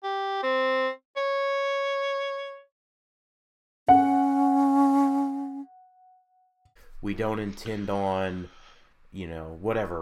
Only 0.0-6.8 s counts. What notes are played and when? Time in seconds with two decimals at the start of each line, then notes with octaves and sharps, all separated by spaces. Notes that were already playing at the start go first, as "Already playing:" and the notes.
0.03 G4
0.43 C4
1.16 C#5
3.88 C#4 F#5